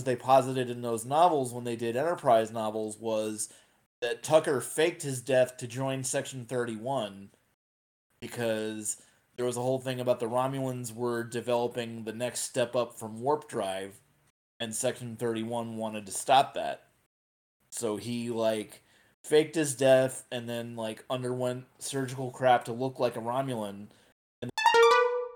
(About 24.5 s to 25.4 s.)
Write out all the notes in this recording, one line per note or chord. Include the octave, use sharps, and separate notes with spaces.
A5
A#5
A#4
D6
B4